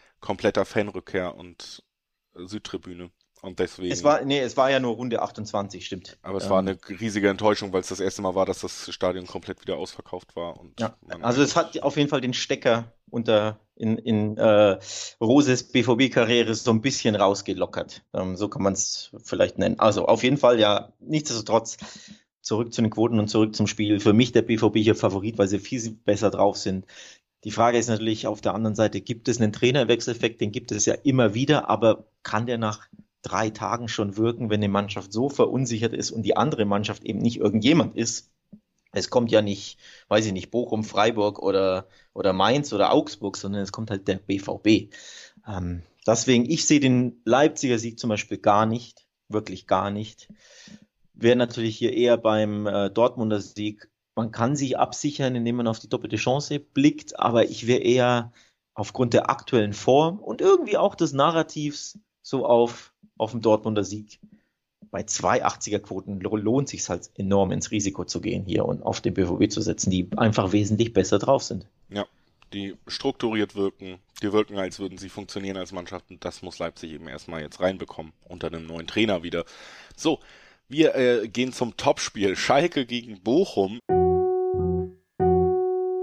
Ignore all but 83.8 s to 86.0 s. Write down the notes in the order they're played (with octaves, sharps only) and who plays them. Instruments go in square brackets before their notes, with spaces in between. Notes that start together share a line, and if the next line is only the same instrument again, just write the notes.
[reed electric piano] F2 F3 F#4
F2 F3
F2 F3 F#4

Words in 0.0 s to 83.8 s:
kompletter Fanrückkehr und Südtribüne. Und deswegen. Es war, nee, es war ja nur Runde 28, stimmt. Aber es ähm, war eine riesige Enttäuschung, weil es das erste Mal war, dass das Stadion komplett wieder ausverkauft war. Und ja, also es hat auf jeden Fall den Stecker unter in, in äh, Roses BVB-Karriere so ein bisschen rausgelockert. Ähm, so kann man es vielleicht nennen. Also auf jeden Fall ja, nichtsdestotrotz zurück zu den Quoten und zurück zum Spiel. Für mich der BVB hier Favorit, weil sie viel besser drauf sind. Die Frage ist natürlich auf der anderen Seite, gibt es einen Trainerwechseleffekt? Den gibt es ja immer wieder, aber kann der nach drei Tagen schon wirken, wenn eine Mannschaft so verunsichert ist und die andere Mannschaft eben nicht irgendjemand ist? Es kommt ja nicht, weiß ich nicht, Bochum, Freiburg oder, oder Mainz oder Augsburg, sondern es kommt halt der BVB. Ähm, deswegen, ich sehe den Leipziger Sieg zum Beispiel gar nicht, wirklich gar nicht. Wäre natürlich hier eher beim äh, Dortmunder Sieg man kann sich absichern, indem man auf die doppelte Chance blickt, aber ich wäre eher aufgrund der aktuellen Form und irgendwie auch des Narrativs so auf, auf den Dortmunder Sieg. Bei 280er Quoten lohnt sich halt enorm ins Risiko zu gehen hier und auf den BVB zu setzen, die einfach wesentlich besser drauf sind. Ja, die strukturiert wirken, die wirken, als würden sie funktionieren als Mannschaft und das muss Leipzig eben erstmal jetzt reinbekommen unter einem neuen Trainer wieder. So, wir äh, gehen zum Topspiel. Schalke gegen Bochum.